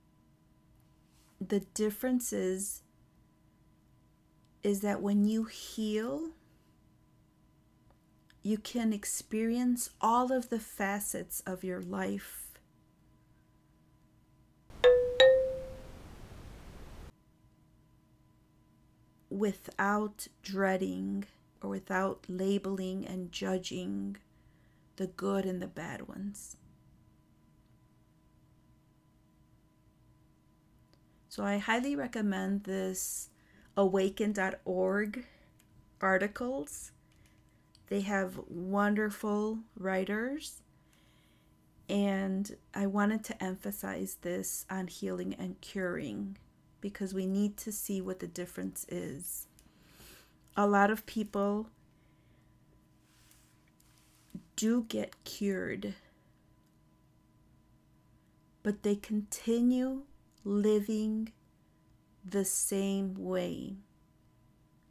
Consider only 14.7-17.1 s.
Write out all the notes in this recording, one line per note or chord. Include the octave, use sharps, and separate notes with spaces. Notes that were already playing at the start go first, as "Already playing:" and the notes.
B4
C5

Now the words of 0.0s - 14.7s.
The difference is is that when you heal you can experience all of the facets of your life